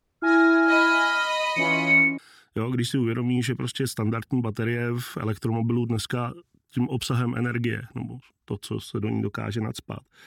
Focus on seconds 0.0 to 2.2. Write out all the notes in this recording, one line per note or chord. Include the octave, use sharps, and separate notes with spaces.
E4 G#5 F6 A#6
D#5 B5
E3 C#4 F4 C#7